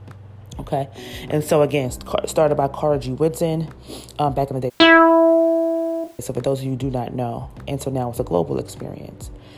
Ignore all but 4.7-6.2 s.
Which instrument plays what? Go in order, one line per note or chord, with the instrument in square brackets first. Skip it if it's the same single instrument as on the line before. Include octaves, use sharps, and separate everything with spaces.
[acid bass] E4